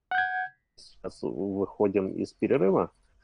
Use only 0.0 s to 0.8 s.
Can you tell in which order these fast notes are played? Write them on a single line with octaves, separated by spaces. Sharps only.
F#5 G6 G#6